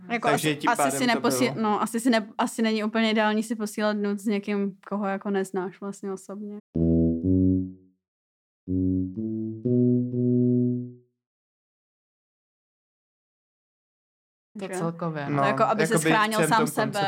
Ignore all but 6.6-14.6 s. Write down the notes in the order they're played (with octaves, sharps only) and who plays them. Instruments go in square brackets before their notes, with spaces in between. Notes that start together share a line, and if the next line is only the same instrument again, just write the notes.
[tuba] E2
F#2
F#2
A2
B2
B2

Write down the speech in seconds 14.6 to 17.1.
To že? celkově. No, to jako, aby se schránil sám konceptu, sebe.